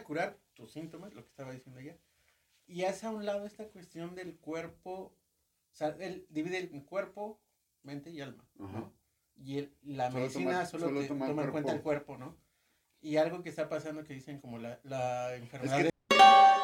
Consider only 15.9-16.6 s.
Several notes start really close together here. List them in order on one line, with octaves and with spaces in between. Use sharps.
C#5 D5 G5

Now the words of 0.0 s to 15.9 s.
curar tus síntomas, lo que estaba diciendo ella, y hace a un lado esta cuestión del cuerpo, o sea, él divide el cuerpo, mente y alma, ¿no? Y el- la Solo medicina toma- solo, solo te toma en cuenta el cuerpo. ¿no? Y algo que está pasando que dicen como la, la Es enfermedad que te